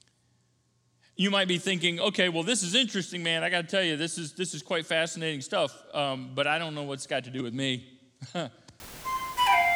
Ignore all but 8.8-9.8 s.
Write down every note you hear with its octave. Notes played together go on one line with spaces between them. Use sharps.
C6
B5
G5
F5